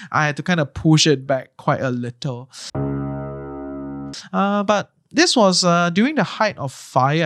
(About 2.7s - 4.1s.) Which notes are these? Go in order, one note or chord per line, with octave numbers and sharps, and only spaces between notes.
C#2